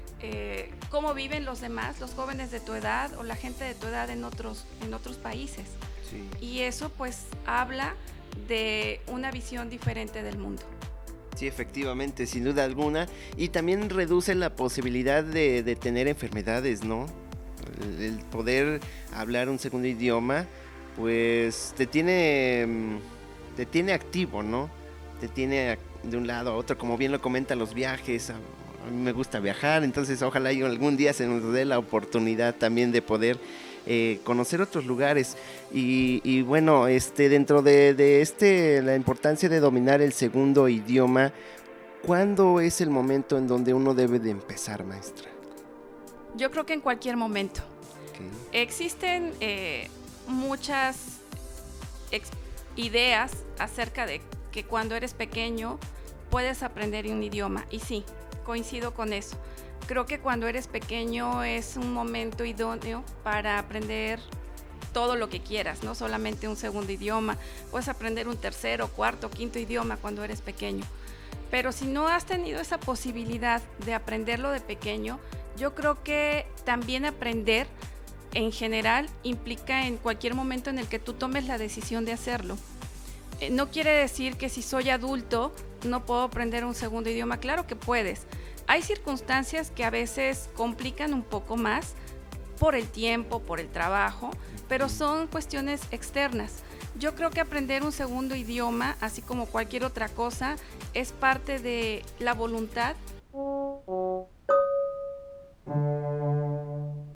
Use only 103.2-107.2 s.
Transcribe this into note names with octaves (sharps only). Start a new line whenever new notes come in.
C#4
F#3
C#5 D#6
D3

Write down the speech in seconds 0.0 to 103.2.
eh, cómo viven los demás, los jóvenes de tu edad o la gente de tu edad en otros, en otros países. Y eso pues habla de una visión diferente del mundo. Sí, efectivamente, sin duda alguna. Y también reduce la posibilidad de, tener enfermedades, ¿no? El, poder hablar un segundo idioma, pues te tiene, mm, te tiene activo, ¿no? Te tiene de un lado a otro, como bien lo comenta los viajes. A, mí me gusta viajar, entonces ojalá algún día se nos dé la oportunidad también de poder eh, conocer otros lugares. Y, bueno, este, dentro de, este, la importancia de dominar el segundo idioma, ¿cuándo es el momento en donde uno debe de empezar, maestra? Yo creo que en cualquier momento. Existen eh, muchas ideas acerca de que cuando eres pequeño puedes aprender un idioma. Y sí, coincido con eso creo que cuando eres pequeño es un momento idóneo para aprender todo lo que quieras, no solamente un segundo idioma, puedes aprender un tercero, cuarto, quinto idioma cuando eres pequeño. Pero si no has tenido esa posibilidad de aprenderlo de pequeño, yo creo que también aprender en general implica en cualquier momento en el que tú tomes la decisión de hacerlo. Eh, no quiere decir que si soy adulto no puedo aprender un segundo idioma, claro que puedes, hay circunstancias que a veces complican un poco más por el tiempo, por el trabajo, pero son cuestiones externas. Yo creo que aprender un segundo idioma, así como cualquier otra cosa, es parte de la voluntad